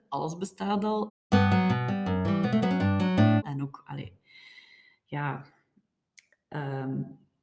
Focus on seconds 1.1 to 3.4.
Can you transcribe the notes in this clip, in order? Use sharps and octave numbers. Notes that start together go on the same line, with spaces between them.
G2 B3
F#3
B2
G3
F#2
E3 G3
B2 B3
A3
F#3 B3
C#4
G2 D4
F#3
A2 D4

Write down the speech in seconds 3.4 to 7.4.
En ook, allee, ja, ehm,